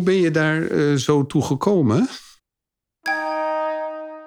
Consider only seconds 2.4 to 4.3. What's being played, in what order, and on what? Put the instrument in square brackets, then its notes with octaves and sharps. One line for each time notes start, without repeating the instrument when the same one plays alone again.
[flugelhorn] D#4 [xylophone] G5 G#6